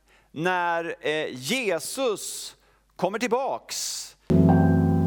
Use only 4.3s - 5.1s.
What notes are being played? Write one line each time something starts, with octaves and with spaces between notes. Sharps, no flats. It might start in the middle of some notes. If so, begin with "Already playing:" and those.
Already playing: F#2 E3 A3 C4
G5